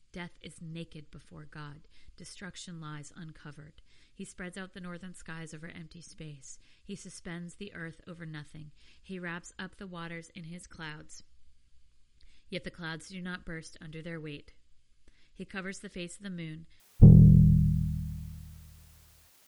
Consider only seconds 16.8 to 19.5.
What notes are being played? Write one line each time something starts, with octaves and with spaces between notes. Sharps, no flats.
D#1 A2 D#3 G3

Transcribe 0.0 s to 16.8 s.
Death is naked before God. Destruction lies uncovered. He spreads out the northern skies over empty space. He suspends the earth over nothing. He wraps up the waters in his clouds. Yet the clouds do not burst under their weight. He covers the face of the moon,